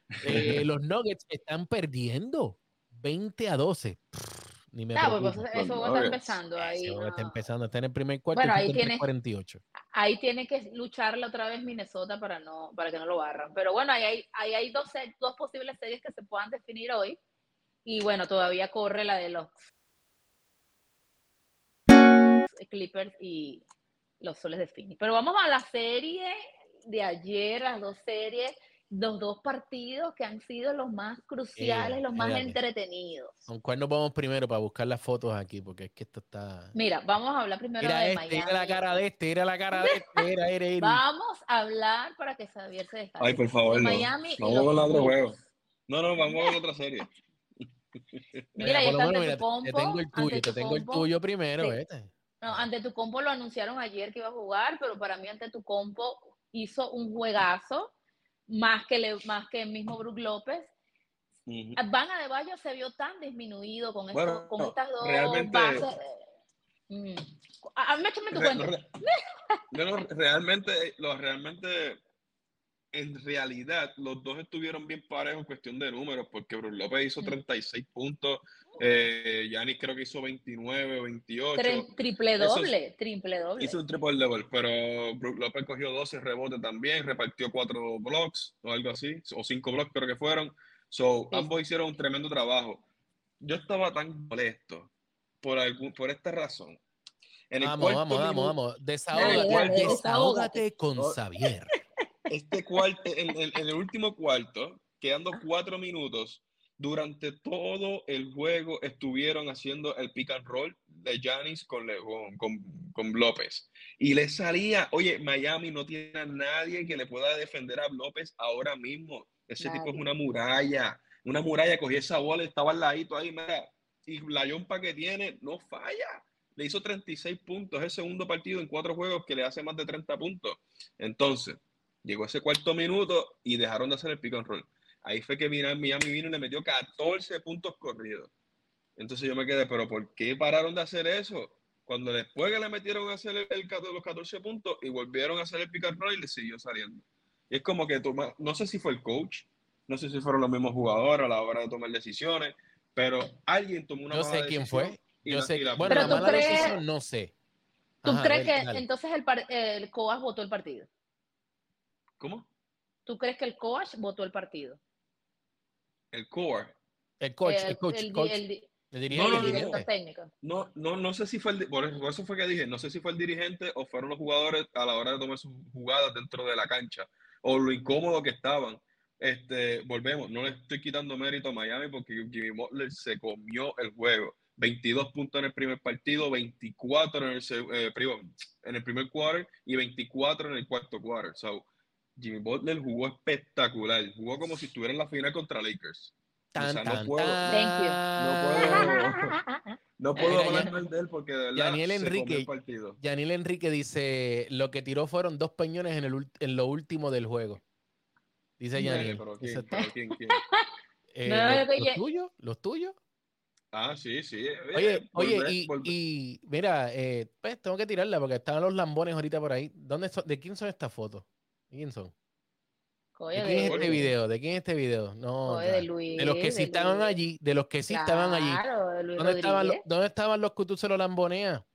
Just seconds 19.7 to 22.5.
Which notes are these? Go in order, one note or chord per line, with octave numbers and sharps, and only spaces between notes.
A#3 C#4 F#4